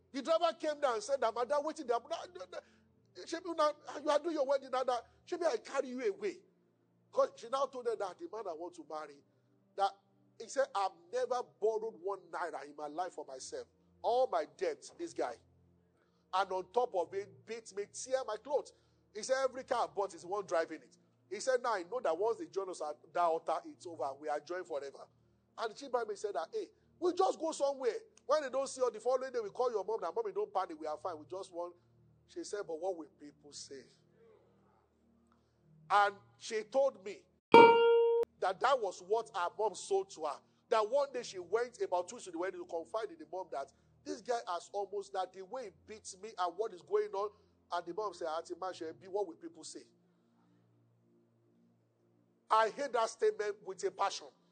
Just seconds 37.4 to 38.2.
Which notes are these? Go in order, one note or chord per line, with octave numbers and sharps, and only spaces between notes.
A#4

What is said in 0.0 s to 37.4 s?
The driver came down and said that madam waiting there. She now you are doing your wedding now. She I carry you away. Because she now told her that the man I want to marry, that he said, I've never borrowed one naira in my life for myself. All my debts, this guy. And on top of it, beat me, tear my clothes. He said, every car I bought is one driving it. He said, now I know that once join us at that altar, it's over. We are joined forever. And the chief me said that, hey, we just go somewhere. When they don't see you the following day we call your mom. That mommy don't panic. We are fine. We just want. She said, but what will people say? And she told me